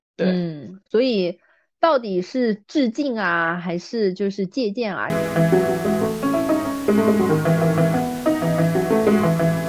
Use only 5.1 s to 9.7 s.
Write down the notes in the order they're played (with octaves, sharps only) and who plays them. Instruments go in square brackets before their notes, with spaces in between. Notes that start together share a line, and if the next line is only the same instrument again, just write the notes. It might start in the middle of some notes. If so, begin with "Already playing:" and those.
Already playing: [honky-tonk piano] E3 G#3
E3
F#3
F#3
G#3
A3
C#4
E4
D#4
C#4
G#3
A3
G#3
F#3
D#3
E3
E3
E3
B3
D#4
E3
E3
F#3
A3
G#3
E3
E3